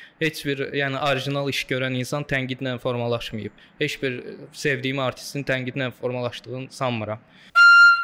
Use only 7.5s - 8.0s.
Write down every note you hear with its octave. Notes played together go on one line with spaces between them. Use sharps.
F6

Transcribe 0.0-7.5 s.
Heç bir, yəni orijinal iş görən insan tənqidlə formalaşmayıb. Heç bir sevdiyim artistin tənqidlə formalaşdığını sanmıram.